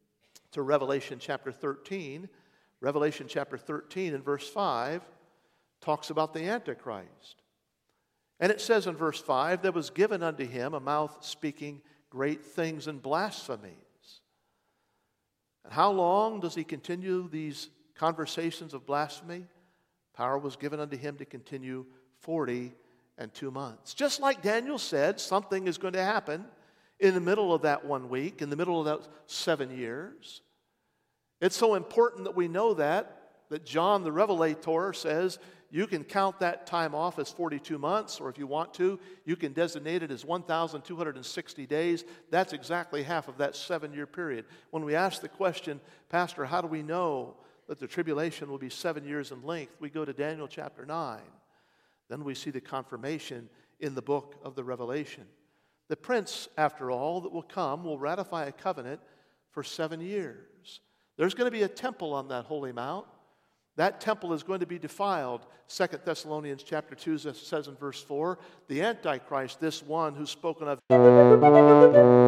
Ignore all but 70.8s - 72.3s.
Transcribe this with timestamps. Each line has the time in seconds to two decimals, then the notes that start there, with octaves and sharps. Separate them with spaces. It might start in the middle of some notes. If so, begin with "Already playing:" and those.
70.91 B2 E5
71.03 B4
71.16 D5
71.29 A4
71.42 D3 F#5
71.54 E5
71.68 A4
71.80 B4
71.93 B2 D5